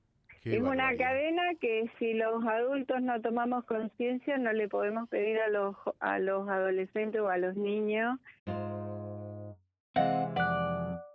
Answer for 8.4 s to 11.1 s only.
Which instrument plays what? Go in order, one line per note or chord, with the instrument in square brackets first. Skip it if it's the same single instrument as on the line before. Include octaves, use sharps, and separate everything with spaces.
[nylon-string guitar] G#2 F4 C5
[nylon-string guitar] C3 E3 G#3 [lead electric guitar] C4 [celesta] D#5 F5 [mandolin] F#5
[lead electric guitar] F2 [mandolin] D5 [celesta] F#5 F#6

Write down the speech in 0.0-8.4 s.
Es una cadena que si los adultos no tomamos conciencia no le podemos pedir a los a los adolescentes o a los niños